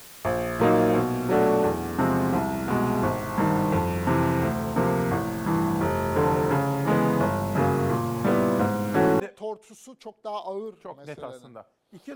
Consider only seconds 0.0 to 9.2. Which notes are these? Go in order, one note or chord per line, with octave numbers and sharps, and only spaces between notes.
A#1
A#2 F#3 A#3 D#4
B2
F#3 A3 D4 F#4
E2
C3 F3 G#3 C4
C2
B2 G#3
G#1
G2 D#3
F2
C3 E3
D2
C3 F3 A#3
A1
G2 E3
F1
F2 D3
C#3
E3 G#3 B3
G1
F#2 C#3 F#3 A#3
A#2
G3 B3 E4
G#2
E3 A3 C#4 F#4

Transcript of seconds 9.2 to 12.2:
Şimdi- tortusu çok daha ağır Çok net meselenin. aslında. İki